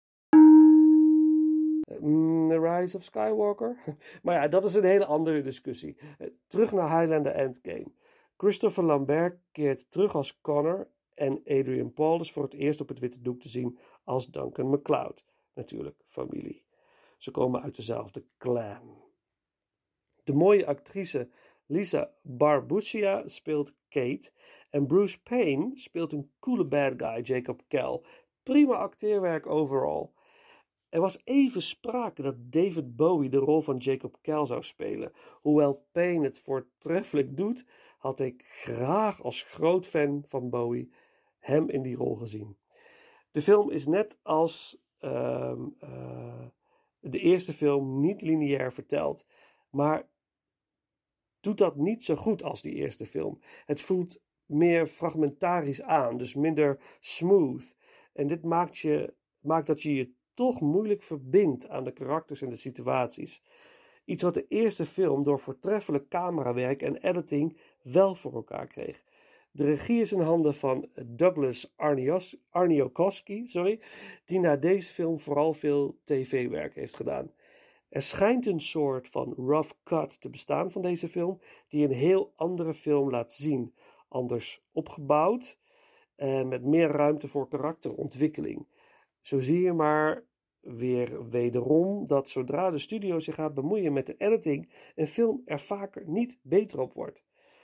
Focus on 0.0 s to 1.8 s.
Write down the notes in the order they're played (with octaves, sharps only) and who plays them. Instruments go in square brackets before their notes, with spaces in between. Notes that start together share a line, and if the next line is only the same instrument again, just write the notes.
[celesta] D#4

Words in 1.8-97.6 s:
The Rise of Skywalker. maar ja, dat is een hele andere discussie. terug naar Highlander Endgame. Christopher Lambert keert terug als Connor en Adrian Paul is voor het eerst op het witte doek te zien als Duncan MacLeod. Natuurlijk familie. Ze komen uit dezelfde clan. De mooie actrice Lisa Barbuccia speelt Kate en Bruce Payne speelt een coole bad guy, Jacob Kell. Prima acteerwerk overal. Er was even sprake dat David Bowie de rol van Jacob Kell zou spelen. Hoewel Payne het voortreffelijk doet, had ik graag als groot fan van Bowie hem in die rol gezien. De film is net als ehm, eh, de eerste film niet lineair verteld, maar doet dat niet zo goed als die eerste film. Het voelt meer fragmentarisch aan, dus minder smooth. En dit maakt, je, maakt dat je je toch moeilijk verbindt aan de karakters en de situaties. Iets wat de eerste film door voortreffelijk camerawerk en editing wel voor elkaar kreeg. De regie is in handen van Douglas Arnios, sorry, die na deze film vooral veel tv-werk heeft gedaan. Er schijnt een soort van rough cut te bestaan van deze film, die een heel andere film laat zien. Anders opgebouwd en eh, met meer ruimte voor karakterontwikkeling. Zo zie je maar weer wederom dat zodra de studio zich gaat bemoeien met de editing, een film er vaker niet beter op wordt.